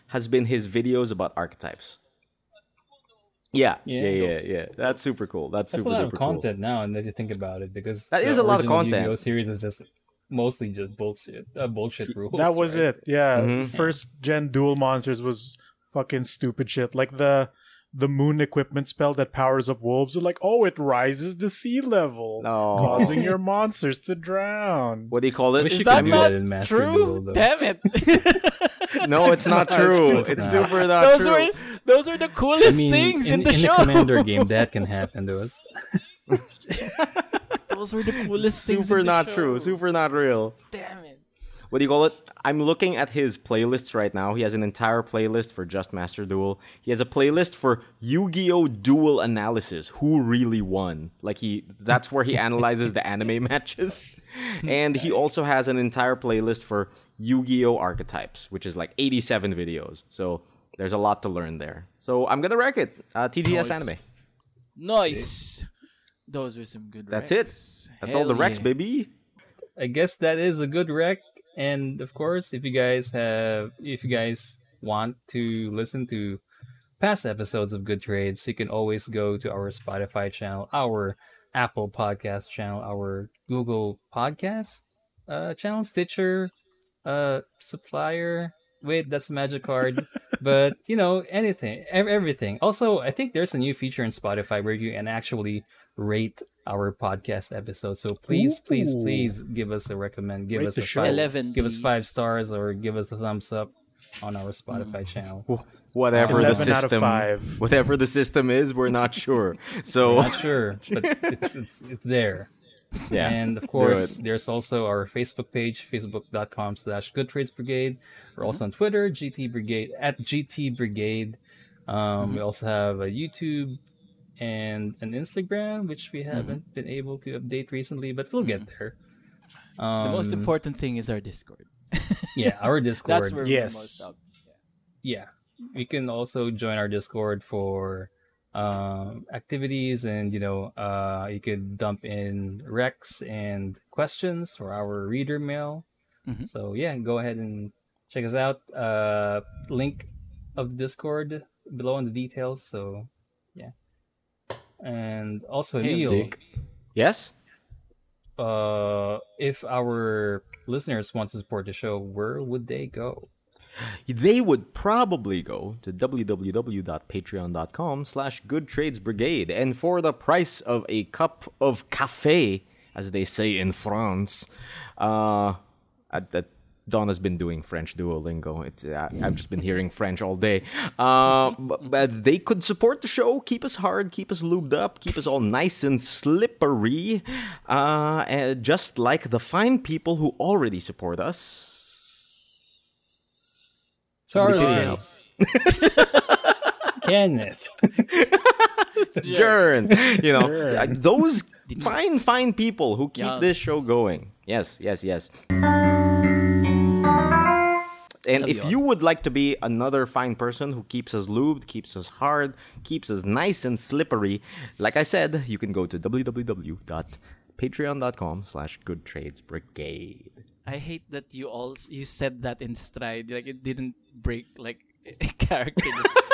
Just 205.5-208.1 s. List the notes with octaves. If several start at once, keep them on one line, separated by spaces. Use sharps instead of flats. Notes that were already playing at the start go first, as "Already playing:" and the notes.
Already playing: F#2
D4
F#2
F#2
F#3
E2 D4
D#4
E4
F4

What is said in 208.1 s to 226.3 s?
And Love if you you would like to be another fine person who keeps us lubed, keeps us hard, keeps us nice and slippery, like I said, you can go to www.patreon.com slash goodtradesbrigade. I hate that you all you said that in stride. Like it didn't break like a character. Just,